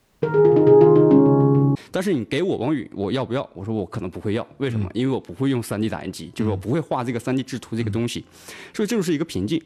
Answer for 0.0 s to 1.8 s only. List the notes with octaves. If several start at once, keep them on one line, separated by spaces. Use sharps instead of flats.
D#3 A#4
G#4
D#3
F4
C3 D#4
C3 G#4
D#3 F4
C3 D#4
G#3 C#4
C#3
C#3
C#3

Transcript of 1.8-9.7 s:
但是你给我王宇，我要不要？我说我可能不会要，为什么？因为我不会用三 D 打印机，就是我不会画这个三 D 制图这个东西，所以这就是一个瓶颈。